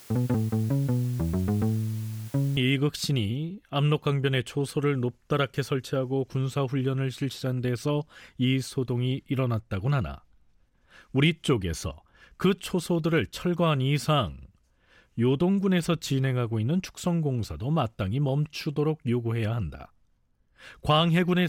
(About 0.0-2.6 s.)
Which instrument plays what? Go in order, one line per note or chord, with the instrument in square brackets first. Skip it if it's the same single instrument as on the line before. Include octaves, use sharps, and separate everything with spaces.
[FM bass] A2
B2
B2
A2
A2
C#3
B2
E2
F#2
G#2
A2
C#3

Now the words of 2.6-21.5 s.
이극신이 압록강변에 초소를 높다랗게 설치하고 군사훈련을 실시한 데서 이 소동이 일어났다곤 하나 우리 쪽에서 그 초소들을 철거한 이상 요동군에서 진행하고 있는 축성공사도 마땅히 멈추도록 요구해야 한다. 광해군의